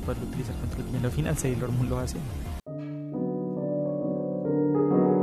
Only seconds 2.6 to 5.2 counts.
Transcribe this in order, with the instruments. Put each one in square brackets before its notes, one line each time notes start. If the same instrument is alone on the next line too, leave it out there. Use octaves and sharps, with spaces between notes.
[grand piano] D3 D#5
F#3 B3 D#4
D3 D5
C#5
F#3 B3 D#4
C5
D3 A#4
G#4
F#3 B3 D#4
G#4